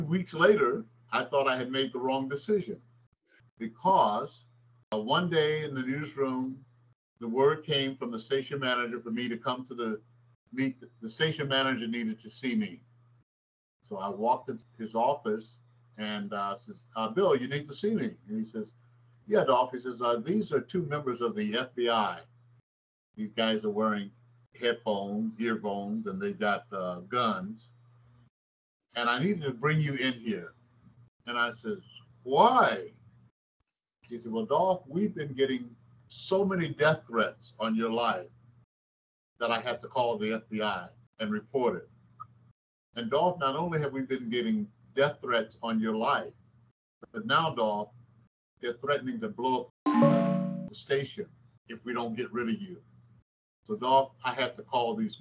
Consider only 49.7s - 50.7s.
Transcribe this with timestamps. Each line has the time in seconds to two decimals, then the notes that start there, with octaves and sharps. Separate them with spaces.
49.86 D4
49.94 A#3
50.02 D#3
50.10 F#3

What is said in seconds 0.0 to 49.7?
weeks later, I thought I had made the wrong decision because uh, one day in the newsroom, the word came from the station manager for me to come to the meet. The station manager needed to see me. So I walked into his office and uh, says, uh, Bill, you need to see me. And he says, Yeah, Dolph. He says, uh, These are two members of the FBI. These guys are wearing headphones, earphones, and they got uh, guns. And I needed to bring you in here. And I says, Why? He said, Well, Dolph, we've been getting so many death threats on your life that I had to call the FBI and report it. And Dolph, not only have we been getting death threats on your life, but now, Dolph, they're threatening to blow up